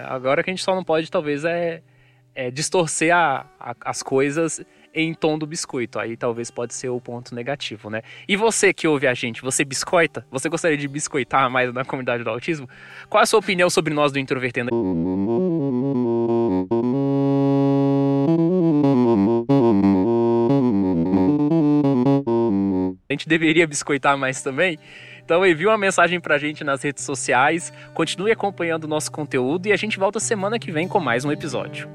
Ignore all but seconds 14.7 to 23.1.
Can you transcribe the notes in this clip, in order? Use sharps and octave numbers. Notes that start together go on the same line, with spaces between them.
A#2
F#2
E2
F#2
G2
A#2
F#3
E3
C#3
B2
C#3
B2
A#2
A#2
F#2
A#2
B2
C#3
E3
E3
F#3
E3
D3
C#3
B2
A#2
G2
A#2
C#3
A#2
G2
G2
F#2
A#2
C#3
B2
G2
F#2
E2
F#2
G2
F#2
D3
D3
E3
D3
C#3
B2
C#3
A#2
G2
F#2